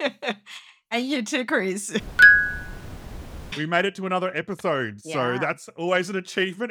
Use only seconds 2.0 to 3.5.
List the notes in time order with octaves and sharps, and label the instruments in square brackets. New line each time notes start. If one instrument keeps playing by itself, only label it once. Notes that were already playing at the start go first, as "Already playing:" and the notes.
[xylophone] F#6 G#6